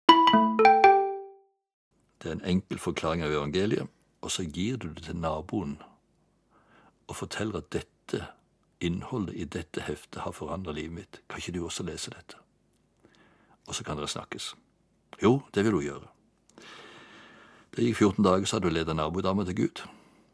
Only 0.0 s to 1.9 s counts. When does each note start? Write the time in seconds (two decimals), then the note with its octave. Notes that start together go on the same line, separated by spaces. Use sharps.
0.09 E4 B5
0.27 B5
0.33 A3
0.59 A4
0.65 G5
0.84 G4 G5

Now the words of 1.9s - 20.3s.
Det er en enkel forklaring av evangeliet. og så gir du det til naboen og forteller at dette innholdet i dette heftet har forandra livet mitt. Kan ikke du også lese dette? Og så kan dere snakkes. Jo, det vil hun gjøre. Det gikk 14 dager, så hadde hun ledet nabodama til Gud.